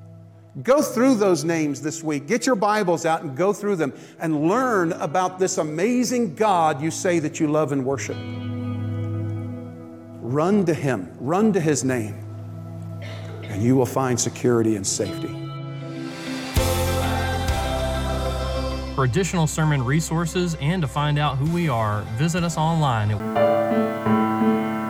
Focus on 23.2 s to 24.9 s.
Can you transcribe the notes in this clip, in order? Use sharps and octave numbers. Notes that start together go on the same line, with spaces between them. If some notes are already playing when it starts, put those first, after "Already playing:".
Already playing: A2 A3
A2 D5 F5
A3
A2
A3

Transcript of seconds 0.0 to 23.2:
Go through those names this week. Get your Bibles out and go through them and learn about this amazing God you say that you love and worship. Run to Him, run to His name, and you will find security and safety. For additional sermon resources and to find out who we are, visit us online at